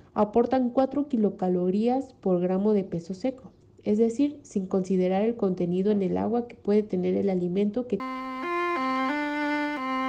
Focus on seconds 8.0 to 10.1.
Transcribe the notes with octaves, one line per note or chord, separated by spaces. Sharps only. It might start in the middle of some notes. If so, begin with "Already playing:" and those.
Already playing: C4
F4
C4
D4
C4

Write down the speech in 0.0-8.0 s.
aportan 4 kilocalorías por gramo de peso seco, es decir, sin considerar el contenido en el agua que puede tener el alimento que